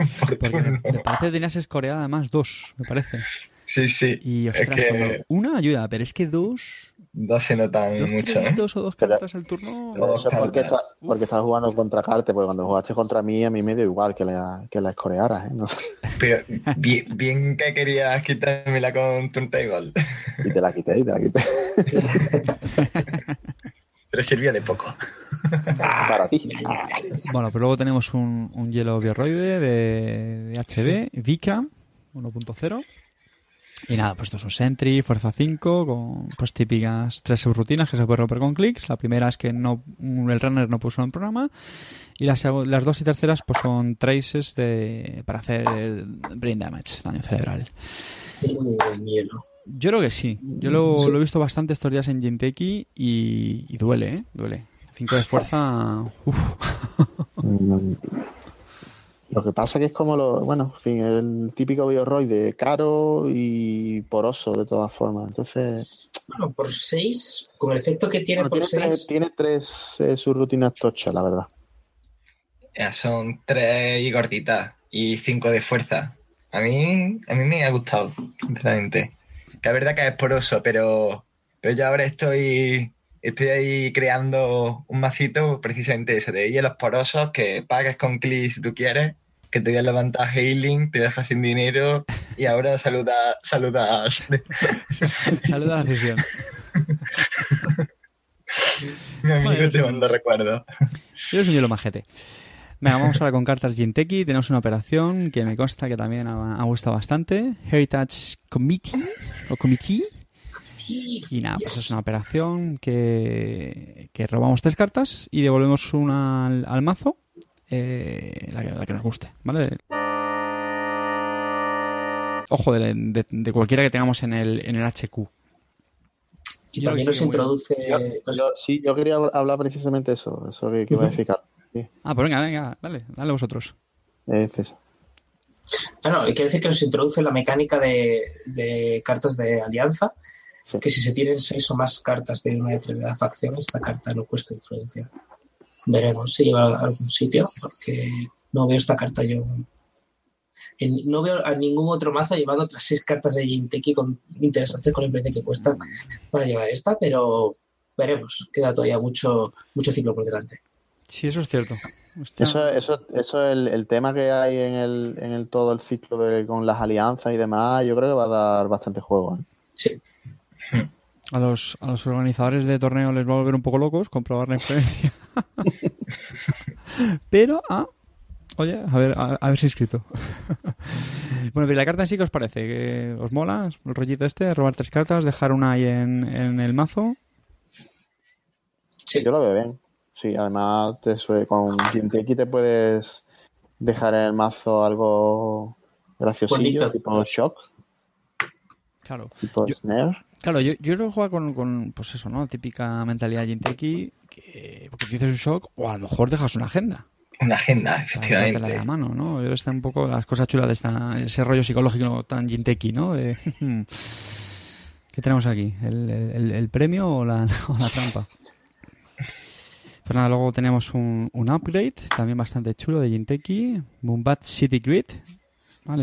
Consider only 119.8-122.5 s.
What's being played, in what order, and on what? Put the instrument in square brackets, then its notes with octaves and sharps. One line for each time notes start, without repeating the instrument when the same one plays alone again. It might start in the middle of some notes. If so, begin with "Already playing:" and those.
[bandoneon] G#2 D4 D5 D#5 A#5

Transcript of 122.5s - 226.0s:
Ojo, de, de- de cualquiera que tengamos en el, en el HQ. y yo también nos introduce. Yo, sí, yo quería hablar precisamente eso, eso que, que iba a decir. Sí, Ah, pues venga, venga, dale, dale vosotros. es eso. Bueno, que decir que nos introduce la mecánica de, de cartas de alianza, Sí. que si se tienen seis o más cartas de una determinada facción, esta carta no cuesta influencia. Veremos si lleva a algún sitio, porque no veo esta carta yo. En- no veo a ningún otro mazo llevando otras seis cartas de Jinteki con, interesantes con el precio que cuesta para llevar esta, pero veremos. Queda todavía mucho, mucho ciclo por delante. Sí, eso es cierto. Hostia. Eso, eso, eso es el, el tema que hay en el, en el todo el ciclo de, con las alianzas y demás. Yo creo que va a dar bastante juego. ¿eh? Sí. A los, a los organizadores de torneo les va a volver un poco locos comprobar la influencia. Pero, ah, oye, a ver, a, a ver si he escrito. bueno, pero la carta en sí, ¿qué os parece? ¿Que ¿Os mola el rollito este? Robar tres cartas, dejar una ahí en, en el mazo. Sí. Yo lo veo bien. Sí, además te sue- con Jinteki te puedes dejar en el mazo algo graciosillo, Bonito. tipo shock, Claro. tipo Yo- snare. Claro, yo, yo que juega con, con, pues eso, ¿no? Típica mentalidad Jinteki, que porque tú dices un shock o a lo mejor dejas una agenda. Una agenda, para dártela de efectivamente. la mano, ¿no? Está un poco las cosas chulas de esta, ese rollo psicológico tan Jinteki, ¿no? De, ¿Qué tenemos aquí? ¿El, el- el premio o la, o la trampa? Pues nada, luego tenemos un, un upgrade, también bastante chulo de Jinteki, Mumbat City Grid, ¿vale?